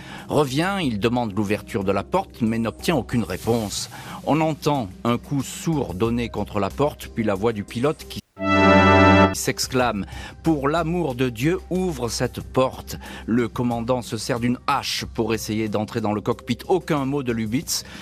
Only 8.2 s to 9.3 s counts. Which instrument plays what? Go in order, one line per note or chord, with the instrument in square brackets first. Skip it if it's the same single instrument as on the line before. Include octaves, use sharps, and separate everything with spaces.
[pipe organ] F#2 G3 D4 E5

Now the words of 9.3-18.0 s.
s'exclame⁇ Pour l'amour de Dieu, ouvre cette porte!⁇ Le commandant se sert d'une hache pour essayer d'entrer dans le cockpit. Aucun mot de Lubitz.